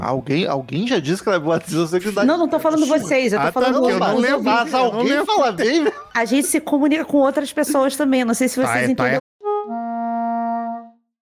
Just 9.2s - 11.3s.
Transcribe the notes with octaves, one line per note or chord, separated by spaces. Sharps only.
G#4
A#3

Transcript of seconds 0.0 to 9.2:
Ah, alguém, alguém já disse que ela é boa atriz, eu sei que dá Não, não tô falando vocês, eu tô Ah, tá, falando porque eu não os lembro. Mas Eu não alguém fala bem. A gente se comunica com outras pessoas também. Não sei se Tá- vocês tá entenderam.